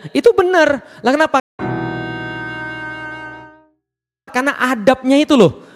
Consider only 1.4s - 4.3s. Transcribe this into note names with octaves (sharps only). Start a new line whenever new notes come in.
C2 B2 E3 D#4